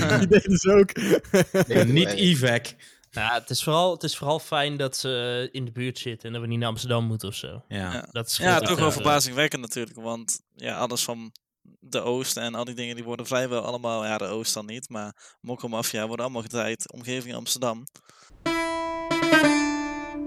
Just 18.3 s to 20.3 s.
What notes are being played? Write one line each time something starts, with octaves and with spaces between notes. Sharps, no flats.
E4
E4
E4
D#4
D4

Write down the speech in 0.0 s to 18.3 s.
Die deden ze ook. En niet IVAC. ja, het, is vooral, het is vooral fijn dat ze in de buurt zitten en dat we niet naar Amsterdam moeten of zo. Ja. Dat is Ja, toch wel eh, verbazingwekkend natuurlijk. Want ja, alles van de Oost en al die dingen die worden vrijwel allemaal, ja, de Oost dan niet, maar Mokko Mafia worden allemaal gedraaid omgeving Amsterdam.